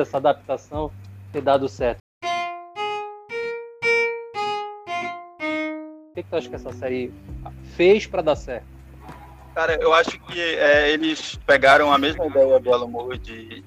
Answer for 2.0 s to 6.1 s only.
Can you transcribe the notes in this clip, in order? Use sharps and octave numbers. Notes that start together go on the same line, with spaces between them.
F4
G#4
A#4
A#4
G#4
F4
D#4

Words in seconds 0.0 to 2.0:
essa adaptação ter dado certo? O